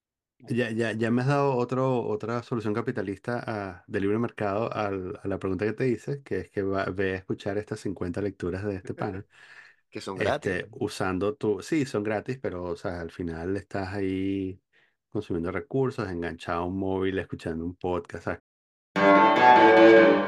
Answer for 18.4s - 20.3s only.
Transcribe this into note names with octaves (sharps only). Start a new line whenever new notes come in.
G2
A2
B2
A2
A2
G2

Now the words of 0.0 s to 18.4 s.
ya, ya, ya me has dado otro, otra solución capitalista a- de libre mercado al- a la pregunta que te hice, que es que va, ve a escuchar estas 50 lecturas de este pana. Que son gratis. Este, usando tu, sí, son gratis, pero o sea, al final estás ahí consumiendo recursos, enganchado a un móvil, escuchando un podcast, ¿sabes?